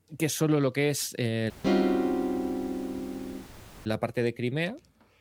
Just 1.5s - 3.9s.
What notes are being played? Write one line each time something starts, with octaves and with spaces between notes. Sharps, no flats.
G3 C4 C#4 D#4 F4 F#4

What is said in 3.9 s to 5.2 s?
la parte de Crimea,